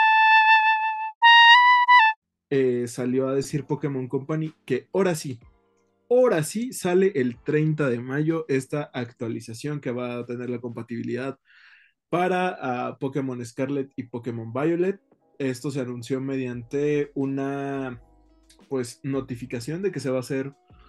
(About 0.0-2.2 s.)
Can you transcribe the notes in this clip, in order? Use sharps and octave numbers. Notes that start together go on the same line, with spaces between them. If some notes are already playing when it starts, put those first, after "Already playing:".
Already playing: A5
A#5
B5
B5
A5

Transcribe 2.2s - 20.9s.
eh, salió a decir Pokémon Company que ahora sí, ahora sí sale el 30 de mayo esta actualización que va a tener la compatibilidad para ah, Pokémon Scarlet y Pokémon Violet esto se anunció mediante una pues notificación de que se va a hacer